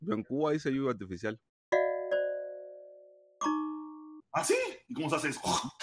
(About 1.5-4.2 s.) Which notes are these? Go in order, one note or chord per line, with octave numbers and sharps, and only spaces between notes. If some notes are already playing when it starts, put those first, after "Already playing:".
F#4 D5 D#5 F5 F#5
C5 D5
D#4 A#5 C#6 D6